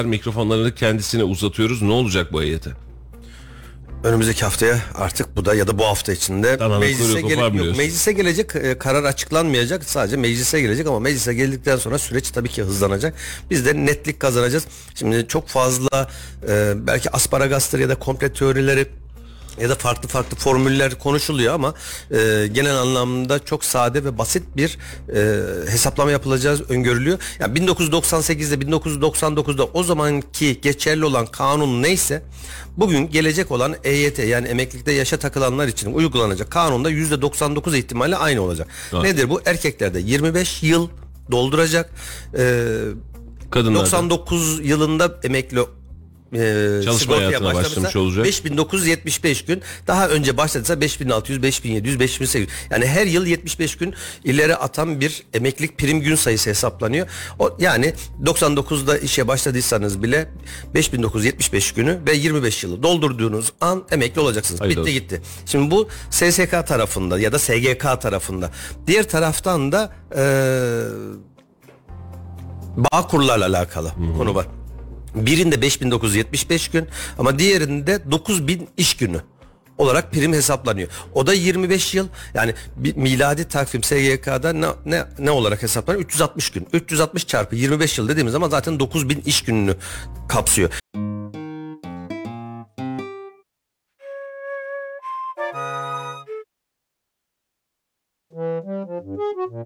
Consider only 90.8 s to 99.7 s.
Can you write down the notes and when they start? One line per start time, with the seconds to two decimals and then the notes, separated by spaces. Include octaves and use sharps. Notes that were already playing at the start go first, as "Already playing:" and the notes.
90.94 G#2
91.34 D#3
91.83 F2
92.10 E4
92.25 A#2
92.78 C3
92.99 G4
94.01 C#5
95.02 C6
95.37 F4 C#5 D5 A#5
95.53 C#3 B4 D#6
96.27 A4
98.33 E3
98.64 G3
98.85 F3
99.01 G2
99.17 G#4
99.36 F#4
99.48 A#2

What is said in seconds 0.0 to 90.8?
Mikrofonlarını kendisine uzatıyoruz. Ne olacak bu EYT? Önümüzdeki haftaya artık bu da ya da bu hafta içinde meclise, kuyruğu gele- yok, meclise gelecek e, karar açıklanmayacak sadece meclise gelecek ama meclise geldikten sonra süreç tabii ki hızlanacak. Biz de netlik kazanacağız. Şimdi çok fazla e, belki asparagastır ya da komple teorileri ya da farklı farklı formüller konuşuluyor ama e, genel anlamda çok sade ve basit bir e, hesaplama yapılacağı öngörülüyor. Yani 1998'de 1999'da o zamanki geçerli olan kanun neyse bugün gelecek olan EYT yani emeklilikte yaşa takılanlar için uygulanacak kanunda %99 ihtimalle aynı olacak. Evet. Nedir bu? Erkeklerde 25 yıl dolduracak. E, Kadınlarda. 99 yılında emekli e, Çalışma hayatına başlamış olacak. 5975 gün daha önce başladıysa 5600 5700 5800 yani her yıl 75 gün ileri atan bir emeklilik prim gün sayısı hesaplanıyor. O yani 99'da işe başladıysanız bile 5975 günü ve 25 yılı doldurduğunuz an emekli olacaksınız. Hayırlı Bitti olsun. gitti. Şimdi bu SSK tarafında ya da SGK tarafında. Diğer taraftan da eee bağ kurlarla alakalı konu var. Birinde 5975 gün ama diğerinde 9000 iş günü olarak prim hesaplanıyor. O da 25 yıl yani bir miladi takvim SGK'da ne, ne, ne olarak hesaplanıyor? 360 gün. 360 çarpı 25 yıl dediğimiz zaman zaten 9000 iş gününü kapsıyor.